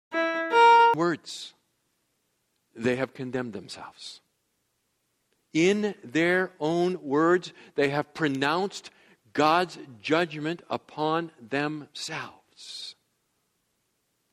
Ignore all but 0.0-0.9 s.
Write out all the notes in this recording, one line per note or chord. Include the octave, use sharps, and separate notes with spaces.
E4
A#4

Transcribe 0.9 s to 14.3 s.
words, they have condemned themselves. In their own words, they have pronounced God's judgment upon themselves.